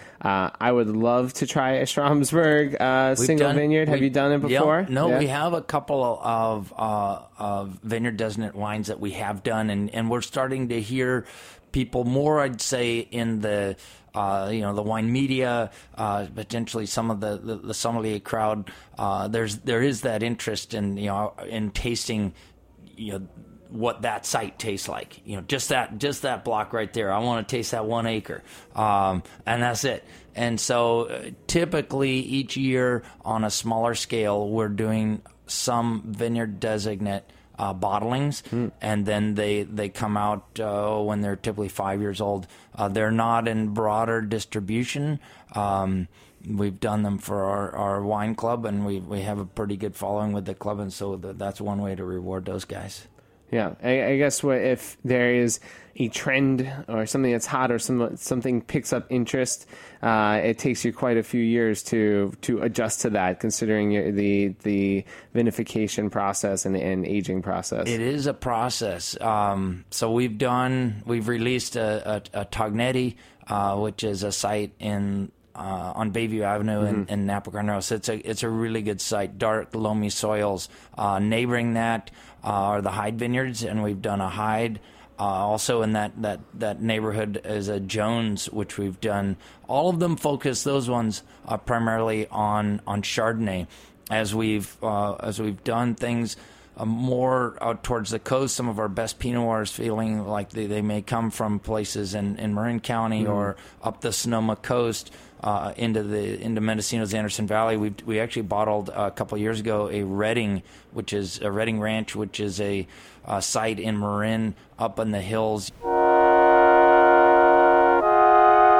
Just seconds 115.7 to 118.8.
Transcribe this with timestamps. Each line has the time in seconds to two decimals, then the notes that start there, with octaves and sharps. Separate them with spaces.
115.84 C#4 F4 A#4 D#5 F#5
118.02 F4 G#4 D#5 F#5